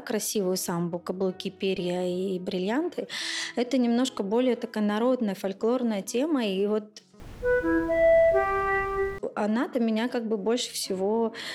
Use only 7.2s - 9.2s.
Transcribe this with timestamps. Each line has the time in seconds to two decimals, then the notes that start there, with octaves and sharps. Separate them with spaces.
7.43 B4
7.63 E4
7.88 E5
8.33 G4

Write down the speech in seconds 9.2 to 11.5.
она-то меня как бы больше всего